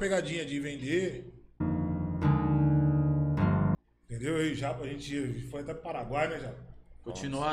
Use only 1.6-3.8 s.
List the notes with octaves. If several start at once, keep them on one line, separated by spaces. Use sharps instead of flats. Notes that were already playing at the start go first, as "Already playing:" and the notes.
Already playing: G1 F2 D#3 A#3
D#2 D3 G#3
G1 G2 D3 F3 A#3